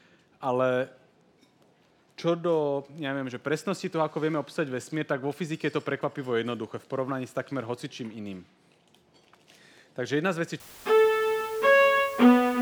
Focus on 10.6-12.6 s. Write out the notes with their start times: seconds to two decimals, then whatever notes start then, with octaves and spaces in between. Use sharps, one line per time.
10.83 A4
11.62 C#5
12.19 B3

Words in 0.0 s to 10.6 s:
ale čo do, neviem, že presnosti toho, ako vieme obsať vesmír, tak vo fyzike je to prekvapivo jednoduché v porovnaní s takmer hocičím iným. Takže jedna z vecí,